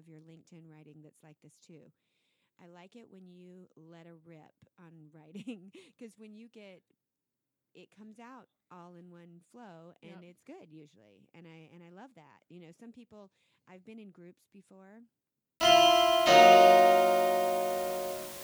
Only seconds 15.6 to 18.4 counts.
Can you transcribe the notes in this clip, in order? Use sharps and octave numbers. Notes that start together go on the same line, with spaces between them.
E4 F4 C6
F#3 A#3 D#4 F4